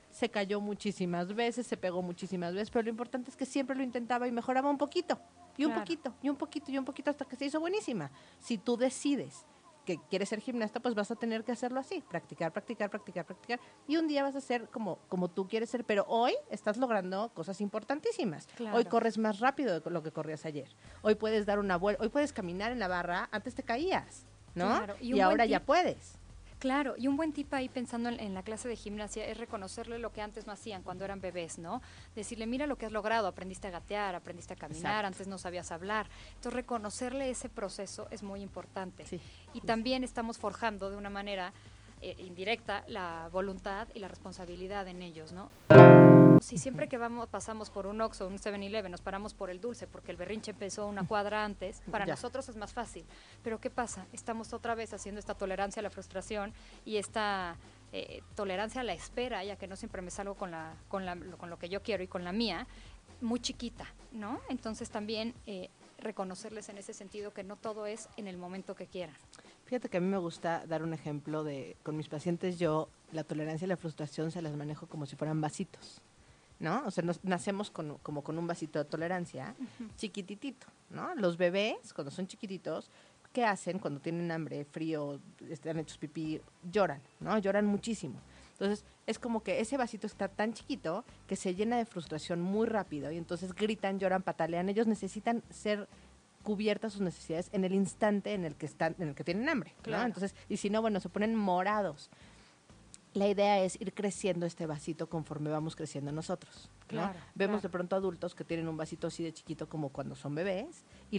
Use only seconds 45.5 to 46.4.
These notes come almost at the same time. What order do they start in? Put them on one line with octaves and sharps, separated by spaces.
D#3 C3 F3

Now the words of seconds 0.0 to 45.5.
se cayó muchísimas veces, se pegó muchísimas veces, pero lo importante es que siempre lo intentaba y mejoraba un poquito, y un Claro. poquito, y un poquito, y un poquito hasta que se hizo buenísima. Si tú decides que quieres ser gimnasta, pues vas a tener que hacerlo así, practicar, practicar, practicar, practicar, y un día vas a ser como, como tú quieres ser, pero hoy estás logrando cosas importantísimas. Claro. Hoy corres más rápido de lo que corrías ayer. Hoy puedes dar una vuelta, hoy puedes caminar en la barra, antes te caías, ¿no? Claro, y ahora ya puedes. Claro, y un buen tip ahí pensando en, en la clase de gimnasia es reconocerle lo que antes no hacían cuando eran bebés, ¿no? Decirle, mira lo que has logrado, aprendiste a gatear, aprendiste a caminar, Exacto. antes no sabías hablar. Entonces, reconocerle ese proceso es muy importante. Sí. Y también estamos forjando de una manera eh, indirecta la voluntad y la responsabilidad en ellos, ¿no?